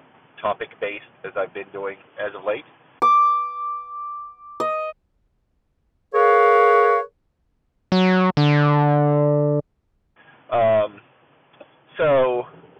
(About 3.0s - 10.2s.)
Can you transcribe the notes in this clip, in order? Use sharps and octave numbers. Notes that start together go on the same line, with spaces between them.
D6
D#5
G#4 A#4 B4 C#5 F5
F#3
D3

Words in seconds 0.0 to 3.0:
topic based as I've been doing as of late.